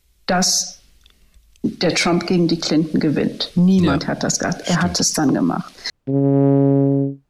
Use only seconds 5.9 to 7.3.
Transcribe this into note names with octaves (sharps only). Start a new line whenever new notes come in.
C#3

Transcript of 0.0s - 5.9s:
dass der Trump gegen die Clinton gewinnt. Niemand ja. hat das gedacht. Er hat es dann gemacht.